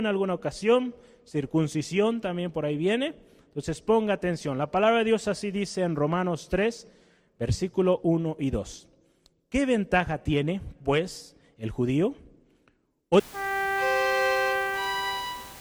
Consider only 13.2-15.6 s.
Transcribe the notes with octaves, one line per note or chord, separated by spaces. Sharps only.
G4
C5
B5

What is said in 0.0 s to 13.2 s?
en alguna ocasión, circuncisión también por ahí viene. Entonces ponga atención. La palabra de Dios así dice en Romanos 3, versículo 1 y 2. ¿Qué ventaja tiene, pues, el judío? ¿O